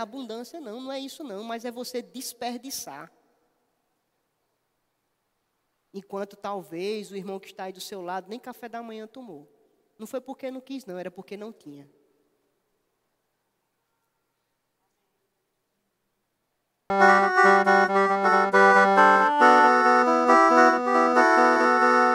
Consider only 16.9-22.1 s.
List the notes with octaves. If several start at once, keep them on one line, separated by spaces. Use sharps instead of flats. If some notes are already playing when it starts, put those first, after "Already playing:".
Already playing: G3
F#4
G4
F#4
G4
G3
G3 F#4
G3
G4
G3
F#4 A4
G3
G3 G4 B4
G3
D4 A4 C5
D4
B3 F#4 A4
B3
B3
E4
E4 G4
B3
F#4
B3
G4
E4
E4 F#4 A4
B3
B3
B3